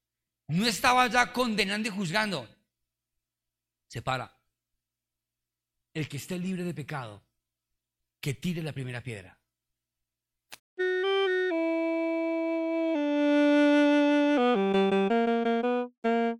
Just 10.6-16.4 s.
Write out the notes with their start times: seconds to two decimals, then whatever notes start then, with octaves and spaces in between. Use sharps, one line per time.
10.79 F#4
11.03 G4
11.27 F#4
11.51 E4
12.95 D4
14.38 B3
14.55 G3
14.74 G3
14.91 G3
15.10 A#3
15.27 A#3
15.45 A#3
15.63 B3
16.04 A#3